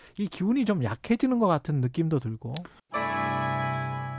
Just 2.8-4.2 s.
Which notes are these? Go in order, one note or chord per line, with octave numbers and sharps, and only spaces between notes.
G2 C3 A3 E4 D5 G#5